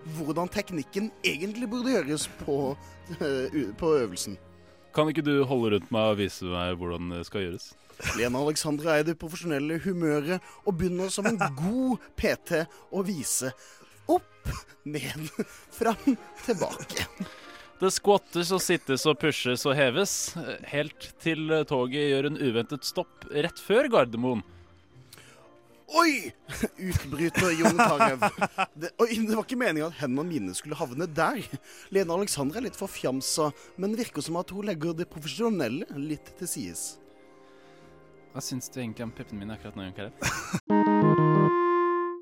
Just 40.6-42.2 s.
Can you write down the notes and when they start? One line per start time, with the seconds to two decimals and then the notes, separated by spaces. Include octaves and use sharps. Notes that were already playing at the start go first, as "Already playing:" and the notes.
40.70 G#3 D#4
40.86 G#3
41.02 D#3 F4
41.18 D#3
41.35 G3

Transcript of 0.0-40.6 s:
hvordan teknikken egentlig burde gjøres på, eh, på øvelsen. Kan ikke du holde rundt meg og vise meg hvordan det skal gjøres? Lena Alexandra er i det profesjonelle humøret og begynner som en god PT å vise opp, ned, fram, tilbake. Det skvattes og sittes og pushes og heves, helt til toget gjør en uventet stopp rett før Gardermoen. Oi! Utbryter Jon Carew. Det, oi, det var ikke meninga at hendene mine skulle havne der. Lena Alexandra er litt forfjamsa, men virker som at hun legger det profesjonelle litt til sides. Hva syns du egentlig om puppene mine akkurat nå, Jon Carew?